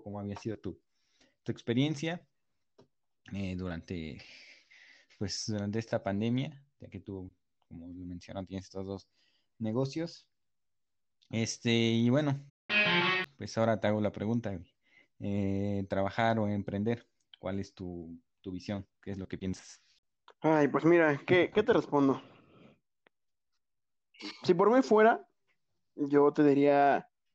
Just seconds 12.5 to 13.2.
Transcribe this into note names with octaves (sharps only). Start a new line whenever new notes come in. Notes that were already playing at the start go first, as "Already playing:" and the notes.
G#3
F3
F#3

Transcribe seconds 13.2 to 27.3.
pues ahora te hago la pregunta, eh, trabajar o emprender, ¿cuál es tu, tu, visión? ¿Qué es lo que piensas? Ay, pues mira, ¿qué, qué te respondo? Si por mí fuera, yo te diría